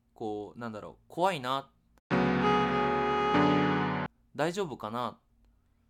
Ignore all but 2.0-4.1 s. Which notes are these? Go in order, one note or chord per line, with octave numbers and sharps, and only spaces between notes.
D2 C#3 F#3 B3
G#4
G#4
F#2 D3 F#3 B3 D4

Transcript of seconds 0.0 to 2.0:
こうなんだろう怖いな